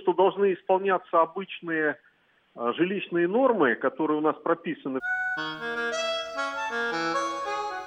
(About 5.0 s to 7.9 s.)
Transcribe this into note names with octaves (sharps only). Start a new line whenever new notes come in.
F#5
D#3
A#3
A#3
E5
C#4
A5
A#3
E3
C#5
G#4
F#4